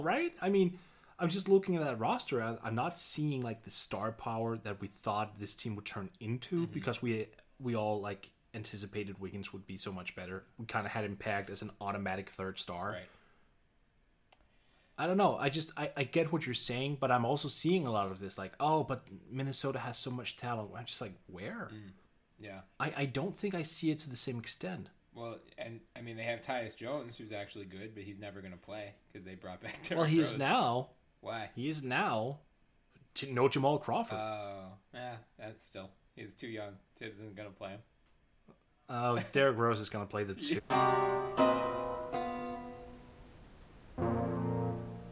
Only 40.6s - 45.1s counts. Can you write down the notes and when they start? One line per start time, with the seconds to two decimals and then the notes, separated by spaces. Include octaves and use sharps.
40.70 C3 G3 G#3 F#4 G4
41.37 A#2 C4 F#4 B4 D#5
42.13 B3 F4
43.98 F2 A#2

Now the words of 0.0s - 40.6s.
right? I mean, I'm just looking at that roster. I'm not seeing like the star power that we thought this team would turn into Mm-hmm. because we we all like anticipated Wiggins would be so much better. We kind of had him pegged as an automatic third star. Right. I don't know. I just I, I get what you're saying, but I'm also seeing a lot of this like, oh, but Minnesota has so much talent. I'm just like, where? Mm, yeah. I, I don't think I see it to the same extent. Well, and I mean they have Tyus Jones, who's actually good, but he's never going to play because they brought back. Derrick Well, he is now. Why? He is now. T- No Jamal Crawford. Oh, yeah, that's still he's too young. Thibs isn't going to play him. Oh, Derrick Rose is going to play the two.